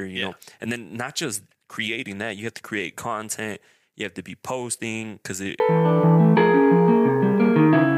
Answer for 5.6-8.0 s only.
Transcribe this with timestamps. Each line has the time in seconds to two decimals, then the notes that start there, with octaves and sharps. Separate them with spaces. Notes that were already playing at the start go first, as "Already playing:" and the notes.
Already playing: A4 B4
5.69 E3
5.85 D4
6.03 E3
6.20 A3
6.37 F3 G#4 A#4
6.54 C#4
6.71 F3
6.88 A#3
7.05 C3
7.23 G3
7.40 A#3
7.56 D#3
7.73 C#3 E4